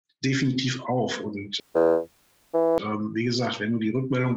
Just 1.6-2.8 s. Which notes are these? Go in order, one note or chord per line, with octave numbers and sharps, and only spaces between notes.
E2
E3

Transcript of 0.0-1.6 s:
definitiv auf. Und